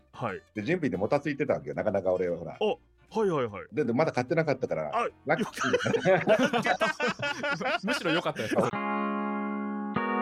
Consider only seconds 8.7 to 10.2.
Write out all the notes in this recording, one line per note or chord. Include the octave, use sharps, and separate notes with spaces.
G#3 C#4 F4
G#3 B3 F#4 A#4 C#5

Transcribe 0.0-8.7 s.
はい。で準備でもたついてたわけよ。なかなか俺はほら。おはいはいはい。ででまだ買ってなかったから、あラッキーむしろ良かったですそれは。